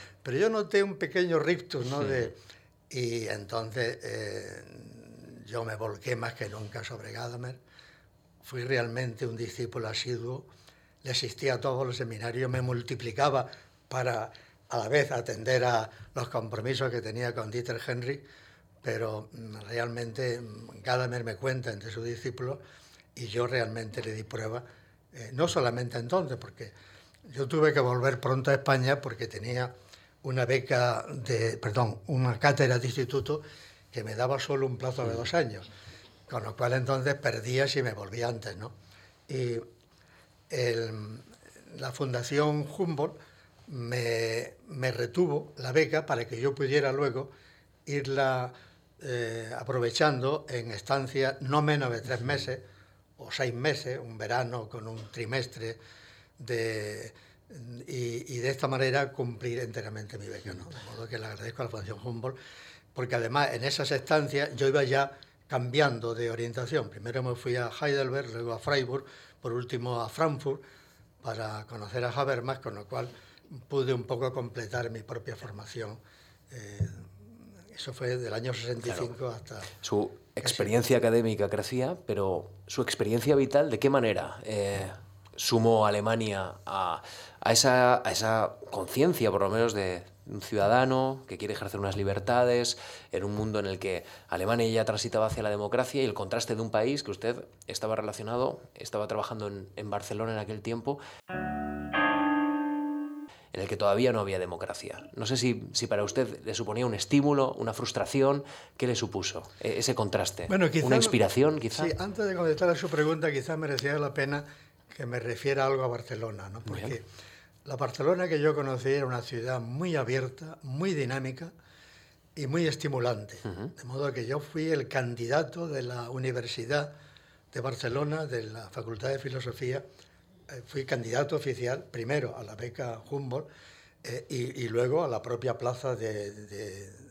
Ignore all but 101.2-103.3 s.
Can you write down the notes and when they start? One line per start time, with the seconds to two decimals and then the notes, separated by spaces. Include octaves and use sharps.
101.29 D2 F#3
101.94 D4 D#4 C5 C#5 D#5 G5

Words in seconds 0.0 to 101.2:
Pero yo noté un pequeño rictus, ¿no? De. Y entonces eh, yo me volqué más que nunca sobre Gadamer. Fui realmente un discípulo asiduo, le asistía a todos los seminarios, me multiplicaba para a la vez atender a los compromisos que tenía con Dieter Henry, pero mm, realmente mm, Gadamer me cuenta entre sus discípulos y yo realmente le di prueba, eh, no solamente entonces, porque yo tuve que volver pronto a España porque tenía una beca de, perdón, una cátedra de instituto que me daba solo un plazo de dos años, con lo cual entonces perdía si me volvía antes, ¿no? Y la Fundación Humboldt me, retuvo la beca para que yo pudiera luego irla eh, aprovechando en estancias no menos de tres meses o seis meses, un verano con un trimestre de y, de esta manera cumplir enteramente mi beca. ¿no? De modo que le agradezco a la Fundación Humboldt, porque además en esas estancias yo iba ya cambiando de orientación. Primero me fui a Heidelberg, luego a Freiburg, por último a Frankfurt, para conocer a Habermas, con lo cual pude un poco completar mi propia formación. Eh, eso fue del año 65 hasta... Su experiencia académica crecía, pero su experiencia vital, ¿de qué manera? Eh, sumó Alemania a, esa, a esa conciencia, por lo menos, de un ciudadano que quiere ejercer unas libertades en un mundo en el que Alemania ya transitaba hacia la democracia y el contraste de un país que usted estaba relacionado, estaba trabajando en, Barcelona en aquel tiempo,